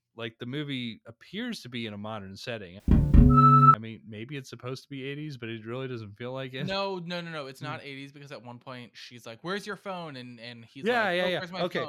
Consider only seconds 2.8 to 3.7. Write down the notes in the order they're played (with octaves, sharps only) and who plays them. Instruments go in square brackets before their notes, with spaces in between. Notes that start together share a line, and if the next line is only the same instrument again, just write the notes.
[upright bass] D3 F3
C#3 B3
[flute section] E6